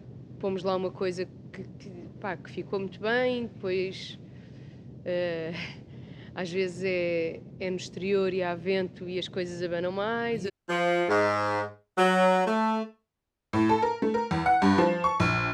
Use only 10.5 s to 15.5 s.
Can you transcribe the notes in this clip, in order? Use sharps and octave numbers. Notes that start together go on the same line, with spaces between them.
F3
G#2
F#3
A3
A2
A4
A#4
A3
A#4
E2
F#5
G2
F3
C#6
A#1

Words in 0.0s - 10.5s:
pomos lá uma coisa que, que, pá, que ficou muito bem, depois eh, às vezes é, é no exterior e há vento e as coisas abanam mais, "Ai,